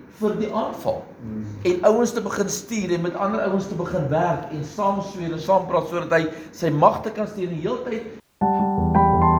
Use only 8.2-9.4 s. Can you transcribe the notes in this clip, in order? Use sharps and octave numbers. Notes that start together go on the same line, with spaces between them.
G3 F#5 A5
G3
E2
G3 G5 B5
E2
A5 C6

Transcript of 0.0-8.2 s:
vir die aanval. En ouens te begin stuur en met ander ouens te begin werk en saam sweer en saam praat sodat hy sy magte kan stuur. Die hele tyd